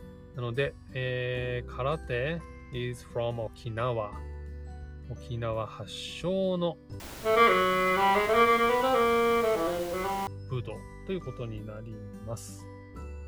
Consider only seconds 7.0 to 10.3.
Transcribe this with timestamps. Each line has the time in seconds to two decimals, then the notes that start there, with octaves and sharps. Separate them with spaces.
7.25 A3
7.36 A#3
7.48 F#3
7.97 G3
8.15 G#3
8.28 A3
8.34 A#3
8.46 A#3
8.58 A#3
8.70 B3
8.83 C4
8.94 A#3
9.43 A3
9.56 E3
9.68 F3
9.80 F3
9.92 F#3
10.04 G3